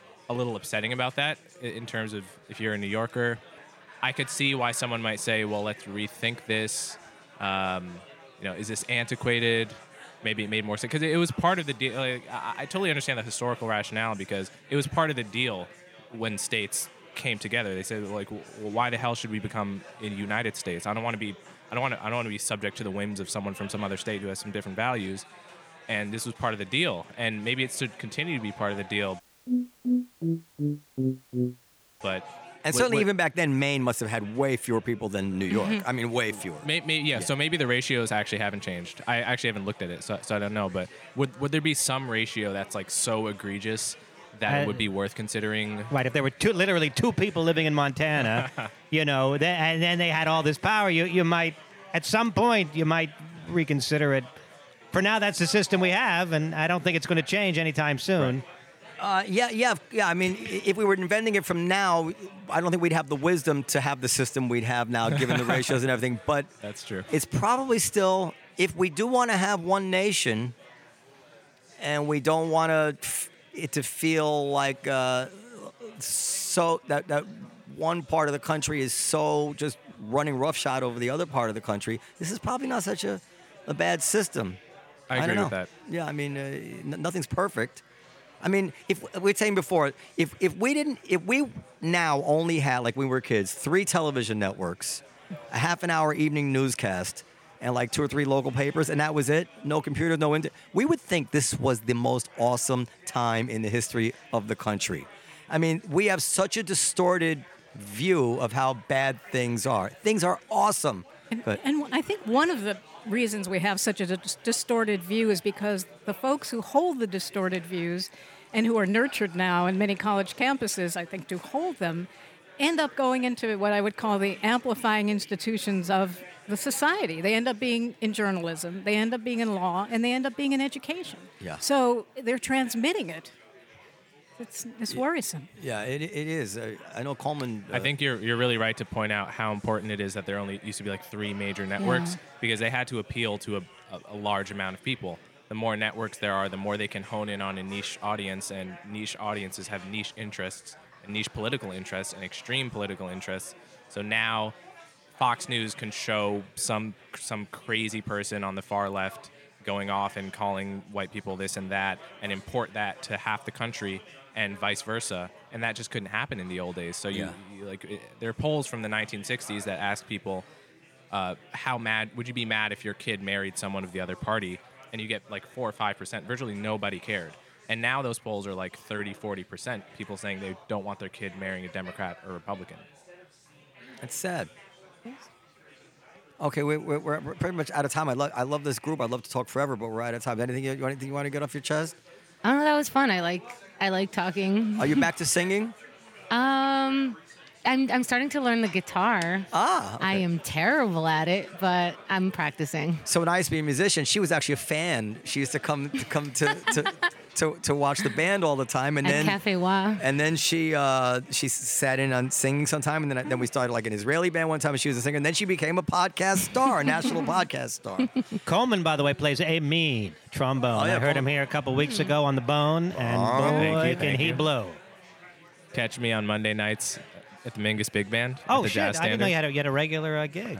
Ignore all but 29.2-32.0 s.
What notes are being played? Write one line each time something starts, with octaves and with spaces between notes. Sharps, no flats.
B3
B3
E3
D3
C3
B2